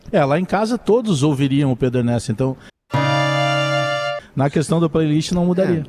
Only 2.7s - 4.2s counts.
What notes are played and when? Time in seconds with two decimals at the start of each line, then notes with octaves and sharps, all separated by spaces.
2.94 C#3 D#4 D5 F5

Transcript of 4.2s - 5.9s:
na questão da playlist não mudaria.